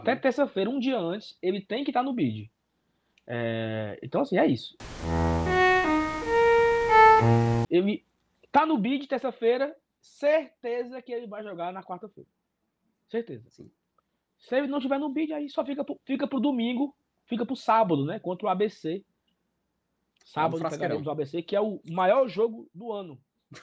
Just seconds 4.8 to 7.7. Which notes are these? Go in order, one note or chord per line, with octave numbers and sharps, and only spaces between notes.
E2
F#4
D#4
A#4
A4
A#2